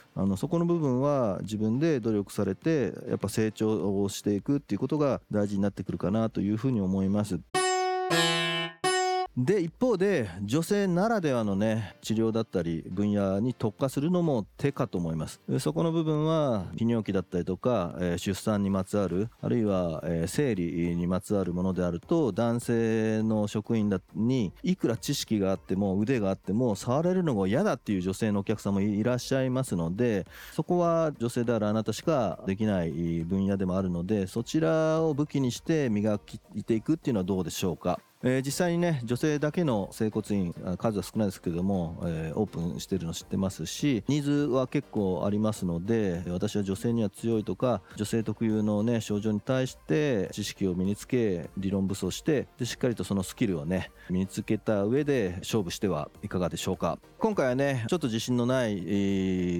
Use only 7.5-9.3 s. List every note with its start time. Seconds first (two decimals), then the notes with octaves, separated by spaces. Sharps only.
7.54 F#4
8.10 E3 E4 F4
8.84 F#4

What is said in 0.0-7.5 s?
あのそこの部分は自分で努力されてやっぱ成長をしていくっていうことが大事になってくるかなというふうに思います。